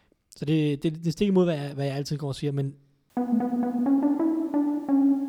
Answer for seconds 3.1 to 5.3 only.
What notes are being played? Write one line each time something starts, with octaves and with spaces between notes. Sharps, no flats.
B3
A3
B3
B3
C#4
D4
E4
D4
C#4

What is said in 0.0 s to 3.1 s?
Så det, det, det stikker imod, hvad jeg, hvad jeg altid går og siger, men